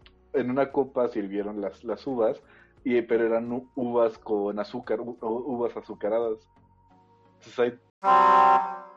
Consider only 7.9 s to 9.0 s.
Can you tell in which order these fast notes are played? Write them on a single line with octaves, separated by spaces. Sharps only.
G3 C4 F#3